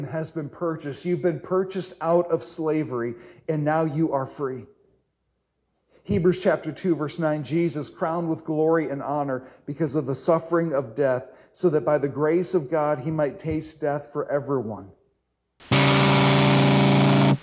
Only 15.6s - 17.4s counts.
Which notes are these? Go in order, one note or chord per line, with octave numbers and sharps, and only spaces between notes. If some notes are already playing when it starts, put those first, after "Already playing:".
C#3 G3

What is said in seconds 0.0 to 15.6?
has been purchased. You've been purchased out of slavery, and now you are free. Hebrews chapter 2, verse 9 Jesus crowned with glory and honor because of the suffering of death, so that by the grace of God he might taste death for everyone.